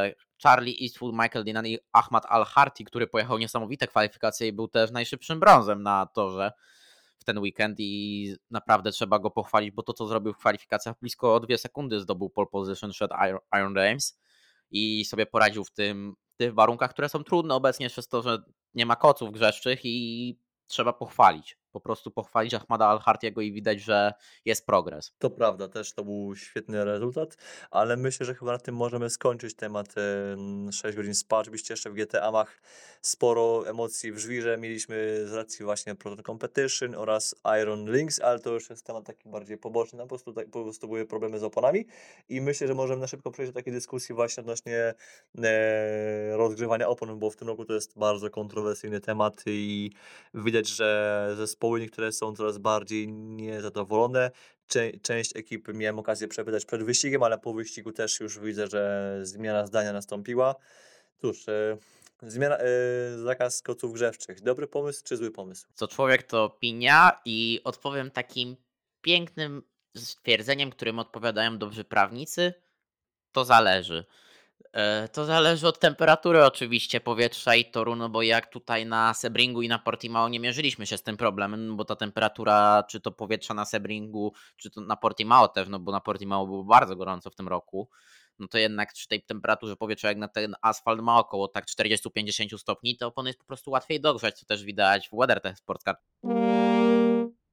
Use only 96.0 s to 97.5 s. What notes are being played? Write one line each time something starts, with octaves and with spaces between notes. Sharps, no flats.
G3 A#3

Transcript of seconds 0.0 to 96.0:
Charlie Eastwood, Michael Dinan i Ahmad Al-Harti, który pojechał niesamowite kwalifikacje i był też najszybszym brązem na torze w ten weekend i naprawdę trzeba go pochwalić, bo to, co zrobił w kwalifikacjach, blisko dwie sekundy zdobył pole position przed Iron Games i sobie poradził w tym, tych warunkach, które są trudne obecnie przez to, że nie ma koców grzeszczych i trzeba pochwalić po prostu pochwalić Ahmada Al-Hartiego i widać, że jest progres. To prawda, też to był świetny rezultat, ale myślę, że chyba na tym możemy skończyć temat 6 godzin spa. Oczywiście jeszcze w GTA-mach sporo emocji w żwirze mieliśmy z racji właśnie Proton Competition oraz Iron Links, ale to już jest temat taki bardziej poboczny, no po prostu, tak, po prostu były problemy z oponami i myślę, że możemy na szybko przejść do takiej dyskusji właśnie odnośnie e, rozgrzewania opon, bo w tym roku to jest bardzo kontrowersyjny temat i widać, że zespoły zespoły, niektóre są coraz bardziej niezadowolone. Część ekipy miałem okazję przepytać przed wyścigiem, ale po wyścigu też już widzę, że zmiana zdania nastąpiła. Cóż, e, zmiana, e, zakaz koców grzewczych. Dobry pomysł czy zły pomysł? Co człowiek to opinia i odpowiem takim pięknym stwierdzeniem, którym odpowiadają dobrzy prawnicy. To zależy. E, to zależy od temperatury oczywiście powietrza i toru, no bo jak tutaj na Sebringu i na Portimao nie mierzyliśmy się z tym problemem, bo ta temperatura, czy to powietrza na Sebringu, czy to na Portimao też, no bo na Portimao było bardzo gorąco w tym roku, no to jednak przy tej temperaturze powietrza, jak na ten asfalt ma około tak 40-50 stopni, to opony jest po prostu łatwiej dogrzać, co też widać w WeatherTech Sports Car